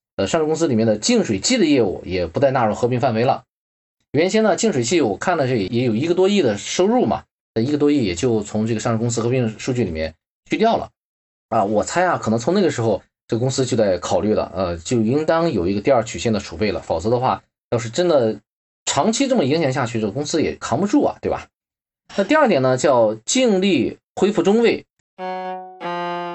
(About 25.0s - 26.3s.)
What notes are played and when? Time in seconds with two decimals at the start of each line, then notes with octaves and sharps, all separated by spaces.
25.19 F#3
25.82 F3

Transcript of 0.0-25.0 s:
呃上市公司里面的净水器的业务也不再纳入合并范围了。原先呢，净水器我看了这也有一个多亿的收入嘛，一个多亿也就从这个上市公司合并数据里面。去掉了，啊，我猜啊，可能从那个时候，这公司就在考虑了，呃，就应当有一个第二曲线的储备了，否则的话，要是真的长期这么影响下去，这个公司也扛不住啊，对吧？那第二点呢，叫净利恢复中位，